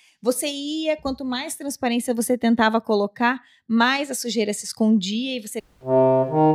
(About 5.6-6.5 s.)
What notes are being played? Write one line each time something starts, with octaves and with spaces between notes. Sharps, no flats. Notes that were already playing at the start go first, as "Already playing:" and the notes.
C3
D#3